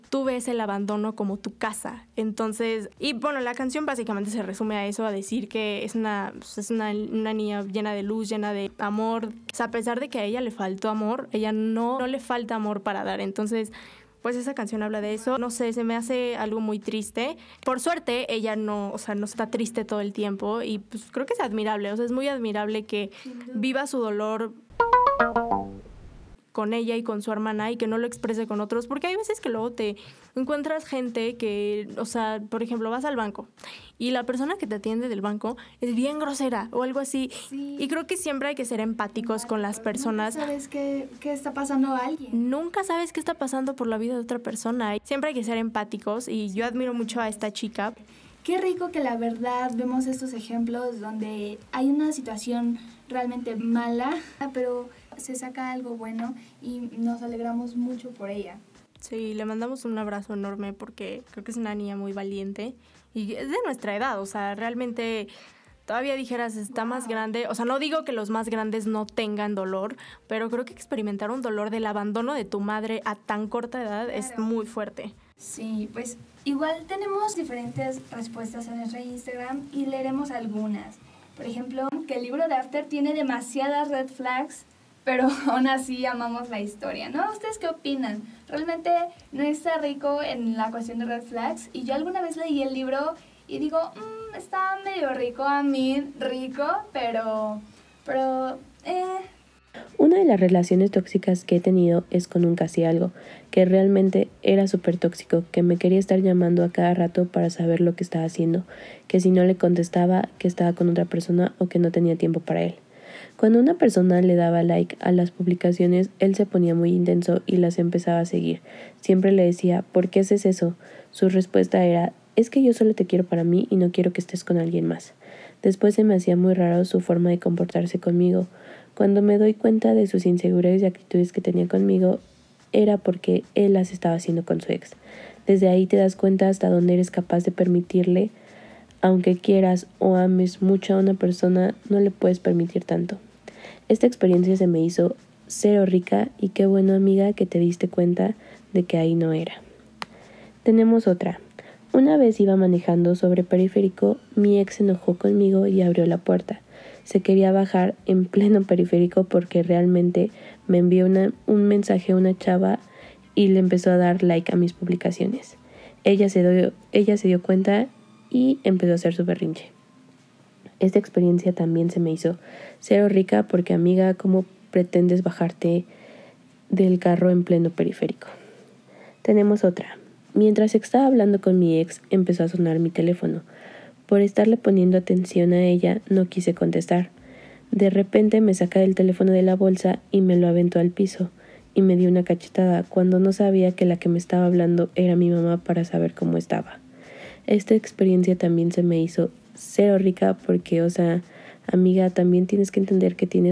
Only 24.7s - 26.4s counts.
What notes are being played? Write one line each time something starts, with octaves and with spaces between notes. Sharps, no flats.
A#4
B4
C#5
A#3 D#5
A#3
G2